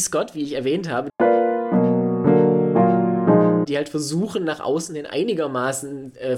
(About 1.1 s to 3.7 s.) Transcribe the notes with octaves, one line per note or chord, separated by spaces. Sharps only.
A#3 F4 B4 D5
B2 F#3 A#3
D3 F#3 A#3
A#2 F#3 A#3 F4 A#4
A#2 F3 G#3 D#4 G#4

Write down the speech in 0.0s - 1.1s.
Scott, wie ich erwähnt habe,